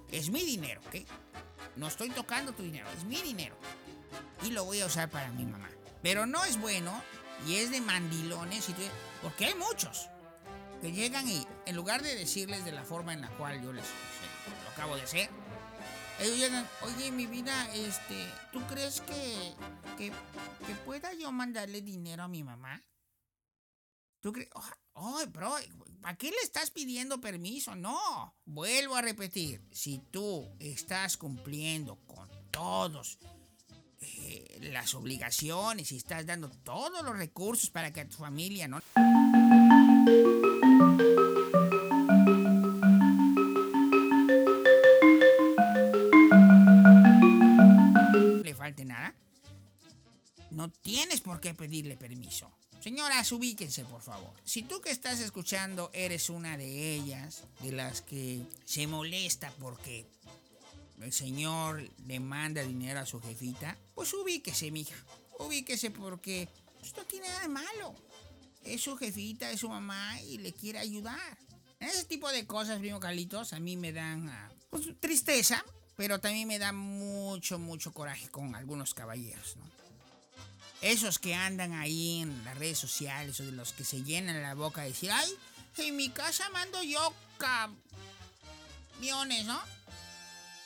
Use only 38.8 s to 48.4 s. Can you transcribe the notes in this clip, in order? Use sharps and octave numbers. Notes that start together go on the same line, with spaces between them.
A#3
C#4
A#3
A#3
C#4
A#3
A#4
F4
G4
C4
F3
A#4
G4
G4
F3
G4
C#4
G3
G4
G3
G4
G3
C#4
C#4
G4
G4
C#4
G4
C#4
C5
G4
C5
C5
D#4
C5
D#4
G#3
C5
G#4
D#4
G3
G3
G3
G3
A#3
F4
A#3
G3
C#4
G#3
G#4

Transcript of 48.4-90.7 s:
le falte nada, no tienes por qué pedirle permiso. Señoras, ubíquense, por favor. Si tú que estás escuchando eres una de ellas, de las que se molesta porque el señor le manda dinero a su jefita, pues ubíquese, mija. Ubíquese porque pues, no tiene nada malo. Es su jefita, es su mamá y le quiere ayudar. Ese tipo de cosas, primo Carlitos, a mí me dan ah, pues, tristeza, pero también me da mucho, mucho coraje con algunos caballeros, ¿no? Esos que andan ahí en las redes sociales o de los que se llenan la boca de decir, ay, en mi casa mando yo camiones, ¿no?